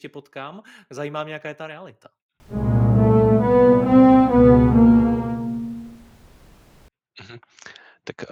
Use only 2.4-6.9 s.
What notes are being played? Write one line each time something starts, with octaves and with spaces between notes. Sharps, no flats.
C2 A#2 G#3
A3
C2 A#2 B3
C4
C#2 B2 B3
A#3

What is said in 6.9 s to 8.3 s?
Hmm. Tak